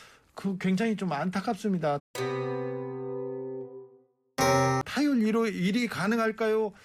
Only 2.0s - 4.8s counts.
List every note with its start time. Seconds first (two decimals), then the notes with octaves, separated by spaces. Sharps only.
2.15 C3 B3
4.38 C3 C#4 A#4